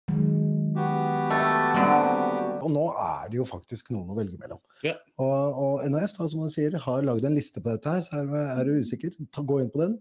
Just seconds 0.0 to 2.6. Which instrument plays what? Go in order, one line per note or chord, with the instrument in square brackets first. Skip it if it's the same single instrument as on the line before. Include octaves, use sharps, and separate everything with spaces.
[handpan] D#3 F#3 G#3
[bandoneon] B3 F#4 G4
[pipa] A3 [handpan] A#4
[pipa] D3 F#3 [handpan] G3 A#3 C4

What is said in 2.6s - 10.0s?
Og nå er det jo faktisk noen å velge mellom. Ja. Og, og NAF da, som du sier, har lagd en liste på dette her, så er, er du usikker, ta, gå inn på den.